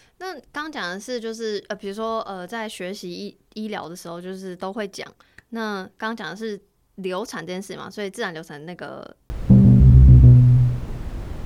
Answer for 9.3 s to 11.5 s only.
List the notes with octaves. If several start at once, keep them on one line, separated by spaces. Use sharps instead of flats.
B2 G3
B2
C2
C2
B2
B2